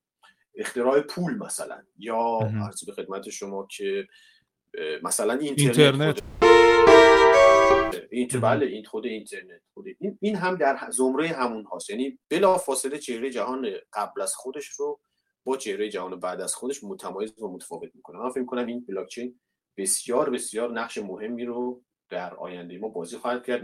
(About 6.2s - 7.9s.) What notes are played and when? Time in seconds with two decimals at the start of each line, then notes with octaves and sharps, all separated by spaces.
6.42 F4 A4 A#4
6.87 E4 G4 A#4
7.33 C#5
7.70 G4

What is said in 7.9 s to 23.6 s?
خود اینتر بله این خود اینترنت خود این, این هم در زمره همون هاست. یعنی بلا فاصله چهره جهان قبل از خودش رو با چهره جهان بعد از خودش متمایز و متفاوت می‌کنه. من فکر کنم این بلاکچین بسیار بسیار نقش مهمی رو در آینده ما بازی خواهد کرد.